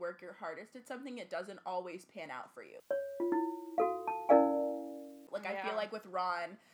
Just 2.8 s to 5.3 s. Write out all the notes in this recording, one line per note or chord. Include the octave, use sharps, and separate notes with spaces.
C#5
F4
E4
F#4 A4 F5
A5
C#4 E4 A#4 D5 F5 G#5